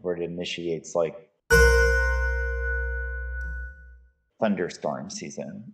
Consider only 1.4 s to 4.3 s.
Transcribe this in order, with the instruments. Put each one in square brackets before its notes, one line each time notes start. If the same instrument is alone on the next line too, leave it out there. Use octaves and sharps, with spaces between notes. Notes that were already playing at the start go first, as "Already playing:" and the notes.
[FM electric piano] B1 F#6 [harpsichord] A#4 C5